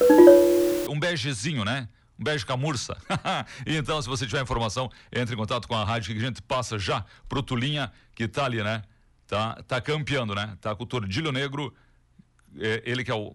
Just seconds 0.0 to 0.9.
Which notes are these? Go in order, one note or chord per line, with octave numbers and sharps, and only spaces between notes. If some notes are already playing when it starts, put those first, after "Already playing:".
B4
D#4
F4
C#5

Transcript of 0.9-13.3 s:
Um begezinho, né? Um bege camurça. então, se você tiver informação, entre em contato com a rádio que a gente passa já pro Tulinha, que tá ali, né? Tá, tá campeando, né? Tá com o Tordilho Negro. É, ele que é o